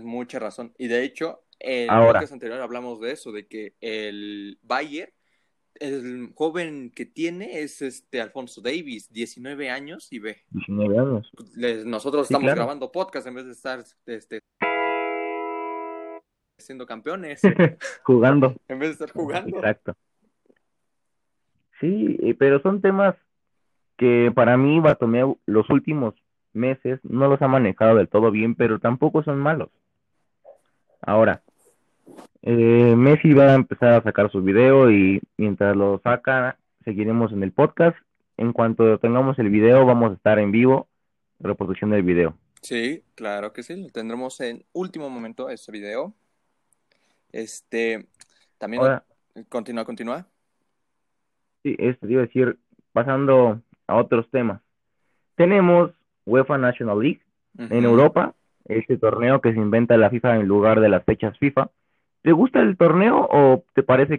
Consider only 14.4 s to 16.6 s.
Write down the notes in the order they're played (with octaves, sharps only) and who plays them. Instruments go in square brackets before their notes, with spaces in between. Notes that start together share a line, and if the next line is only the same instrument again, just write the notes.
[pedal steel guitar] E4 G#4 B4 F5